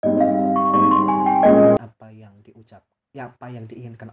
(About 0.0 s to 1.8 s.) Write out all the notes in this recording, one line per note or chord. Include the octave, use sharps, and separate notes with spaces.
G#2 G3 C4 D#5
F5
C#6
G#2 G3 C4 C#6
C6
G#5
G5
A#2 G#3 C#4 F4 D#5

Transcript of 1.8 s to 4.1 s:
apa yang diucap ya apa yang diinginkan